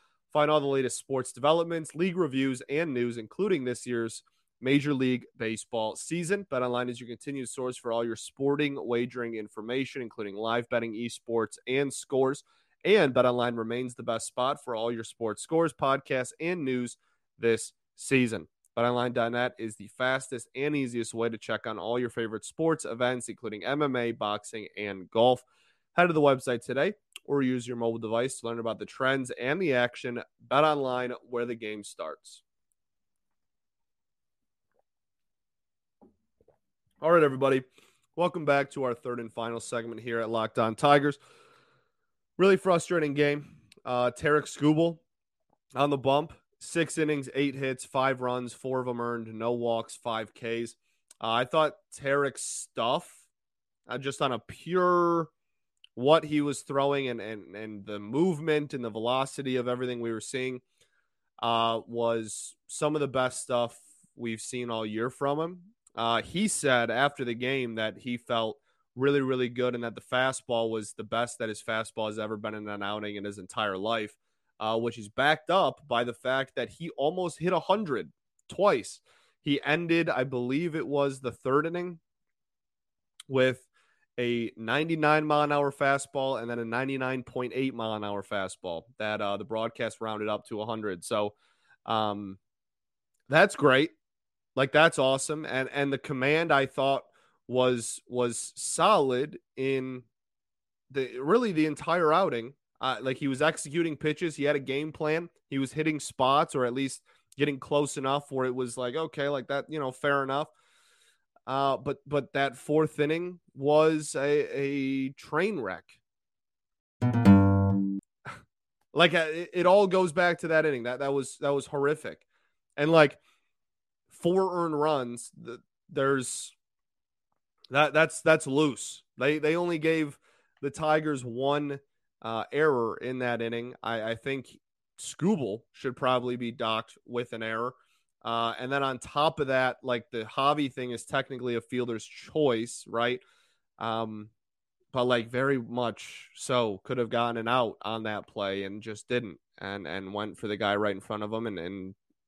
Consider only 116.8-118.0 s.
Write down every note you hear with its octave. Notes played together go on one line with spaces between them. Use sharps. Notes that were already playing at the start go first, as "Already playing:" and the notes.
B2
A#2
G2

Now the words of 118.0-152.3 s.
like uh, it, it all goes back to that inning. That that was that was horrific, and like four earned runs. The, there's that that's that's loose. They they only gave the Tigers one uh, error in that inning. I, I think Skubal should probably be docked with an error. Uh, and then on top of that, like the Javi thing is technically a fielder's choice, right? Um, but like very much so could have gotten an out on that play and just didn't, and and went for the guy right in front of him and and